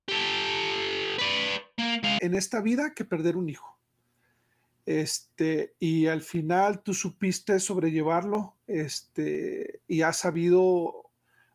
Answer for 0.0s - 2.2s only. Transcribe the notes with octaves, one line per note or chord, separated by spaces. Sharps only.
G4 A4
B4 D5
A#3
G#3 F5